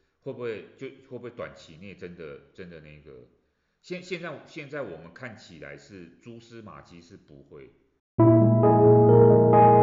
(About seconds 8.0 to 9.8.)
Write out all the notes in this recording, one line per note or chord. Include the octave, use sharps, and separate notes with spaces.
A#2 E4
G#3
G#3 G#4
A#2
A#2 A#4
G#3
G#3 G#4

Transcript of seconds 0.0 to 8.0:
会不会就会不会短期内真的真的那个？现现在现在我们看起来是蛛丝马迹是不会。